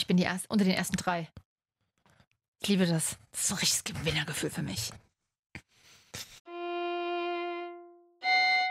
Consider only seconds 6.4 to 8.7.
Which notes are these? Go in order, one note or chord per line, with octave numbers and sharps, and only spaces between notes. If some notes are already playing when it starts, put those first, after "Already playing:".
F4
F#5 C7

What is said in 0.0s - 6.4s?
ich bin die erste, unter den ersten drei. Ich liebe das. Das ist so ein richtiges Gewinnergefühl für mich.